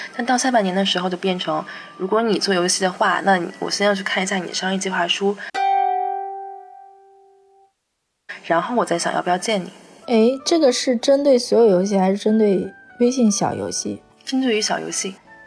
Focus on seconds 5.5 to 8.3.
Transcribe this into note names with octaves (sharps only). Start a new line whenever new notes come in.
G4 F#5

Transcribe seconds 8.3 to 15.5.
然后我再想要不要见你。哎，这个是针对所有游戏，还是针对微信小游戏？针对于小游戏。